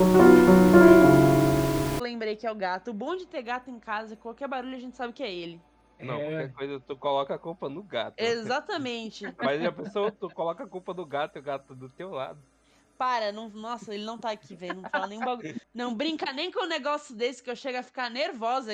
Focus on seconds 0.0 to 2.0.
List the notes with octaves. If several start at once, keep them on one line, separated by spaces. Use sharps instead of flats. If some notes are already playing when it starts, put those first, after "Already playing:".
Already playing: F#3
F#4
B3 F4
F#3
F#3 F4
E4
F4
C#3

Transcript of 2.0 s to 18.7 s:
lembrei que é o gato. O bom de ter gato em casa, qualquer barulho a gente sabe que é ele. Não, é, qualquer coisa tu coloca a culpa no gato. Exatamente. Mas a pessoa, tu coloca a culpa do gato e o gato do teu lado. Para, não, nossa, ele não tá aqui, velho. Não fala nenhum bagulho. Não brinca nem com um negócio desse que eu chego a ficar nervosa